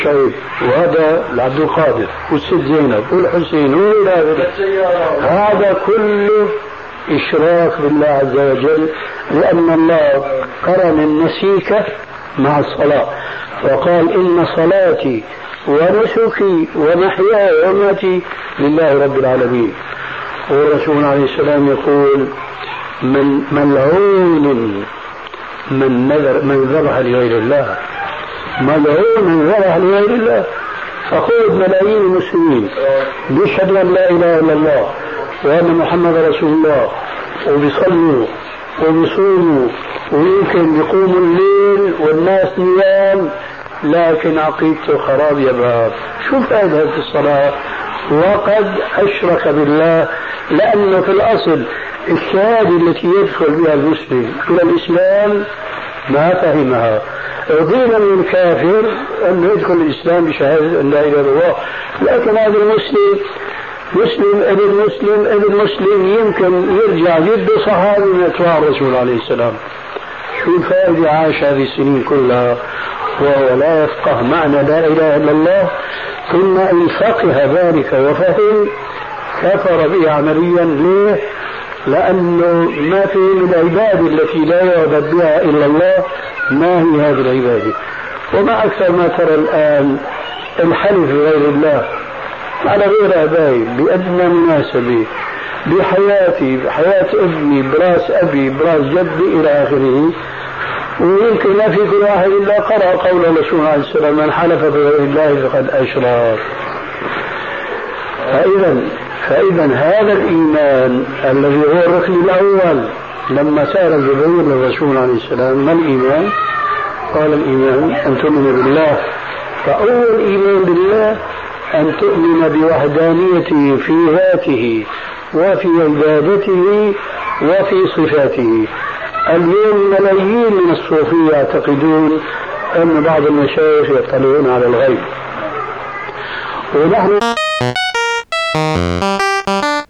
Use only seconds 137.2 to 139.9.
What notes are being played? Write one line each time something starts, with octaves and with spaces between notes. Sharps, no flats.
A#3
D#5
B2
F#5
A#4
E5
D#3
F2
G3
G4
G3
D4